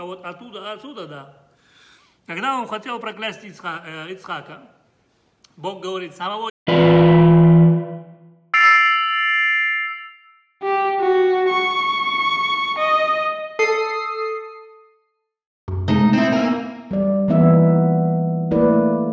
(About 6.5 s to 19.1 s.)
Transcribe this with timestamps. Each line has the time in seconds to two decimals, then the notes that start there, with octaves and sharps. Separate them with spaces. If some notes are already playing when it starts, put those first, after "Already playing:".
6.68 E3 F4 B4 D5
8.54 E6 A6 C7 D7 F7
10.63 G4
11.00 F#4
11.50 C#6
12.79 D#5
13.59 A4 D#6 C7
15.68 F#2
15.88 C3 G#3 A3 D#4
16.13 C4 D#4 E4
16.32 A#3 B3 A#4 G#5 E6
16.91 G3 D5
17.28 E3 A#3 B3 D#4 E5
18.51 A3 A#3 E4 B4 D5